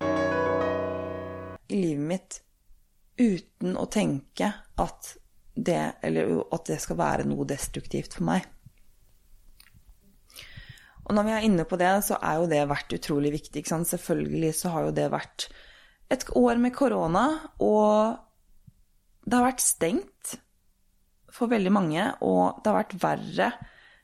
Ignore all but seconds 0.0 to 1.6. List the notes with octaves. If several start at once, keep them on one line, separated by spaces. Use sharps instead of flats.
F#2 D#3 C#5
C#5
B4
F#2 D#3 C#5
D#5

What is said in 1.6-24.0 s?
i livet mitt uten å tenke at det, at det skal være noe destruktivt for meg. Og når vi er inne på det, så er jo det vært utrolig viktig. Selvfølgelig så har jo det vært et år med korona, og det har vært stengt for veldig mange, og det har vært verre